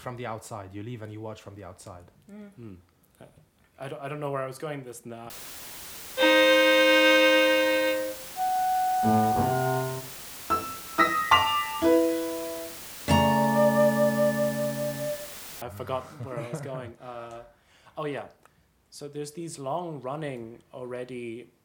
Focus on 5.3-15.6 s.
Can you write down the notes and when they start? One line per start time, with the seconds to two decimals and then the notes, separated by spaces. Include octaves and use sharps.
6.18 D#4 C5
8.36 F#5
9.03 A2
9.35 C3
10.50 E6
10.98 D#6 E6 A#6 B6
11.31 A5 D6 B6 F7
11.82 E4 B4
13.08 C#3 A3 D5 A#5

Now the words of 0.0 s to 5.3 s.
From the outside, you leave and you watch from the outside. Mm. Hmm. Uh, I don't, I don't know where I was going this now.